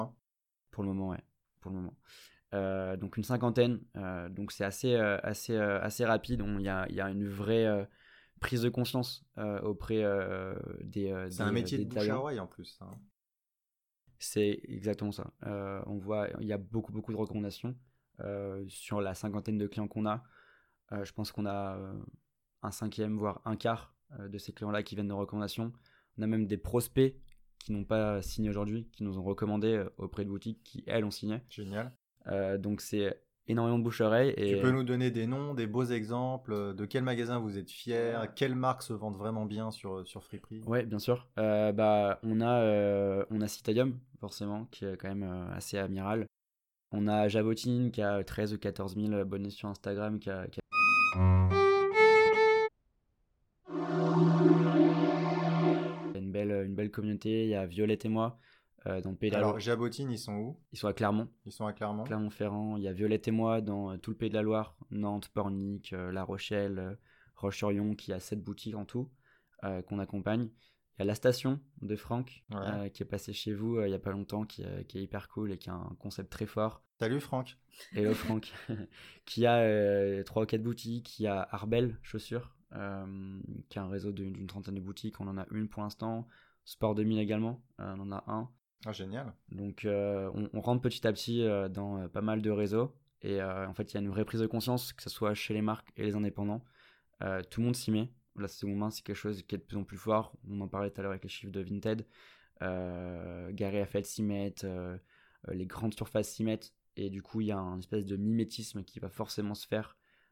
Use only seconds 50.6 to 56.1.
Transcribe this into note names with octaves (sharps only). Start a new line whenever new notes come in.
D#6
F#2
G4
A4
A4
E3 D4 D#4 F4 F#4